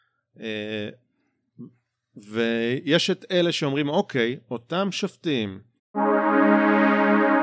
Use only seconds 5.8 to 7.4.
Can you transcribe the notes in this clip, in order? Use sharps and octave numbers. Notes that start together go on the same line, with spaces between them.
G#3 C#4 D#4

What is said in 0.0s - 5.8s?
אה, ויש את אלה שאומרים, אוקיי, אותם שופטים,